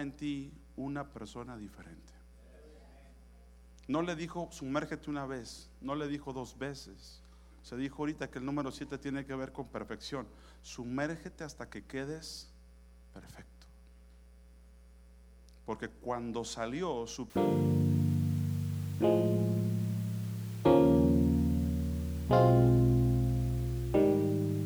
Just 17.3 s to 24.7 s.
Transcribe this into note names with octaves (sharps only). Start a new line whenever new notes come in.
G2 D3 F3 A#3
A2 F3 G#3
D#2 C#3 F3 A#3 C#4
B1 B2 G#3 C4 F4
G#2 D#3 G3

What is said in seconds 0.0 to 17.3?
en ti una persona diferente. No le dijo sumérgete una vez, no le dijo dos veces. Se dijo ahorita que el número siete tiene que ver con perfección. Sumérgete hasta que quedes perfecto. Porque cuando salió su